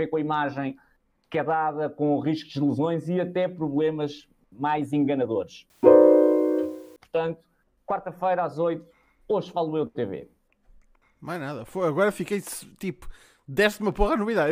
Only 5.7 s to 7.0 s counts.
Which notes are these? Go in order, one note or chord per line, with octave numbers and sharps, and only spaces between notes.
D#4 F#4 A4 B4 C5 D5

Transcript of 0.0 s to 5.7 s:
ver com a imagem que é dada com riscos de lesões e até problemas mais enganadores.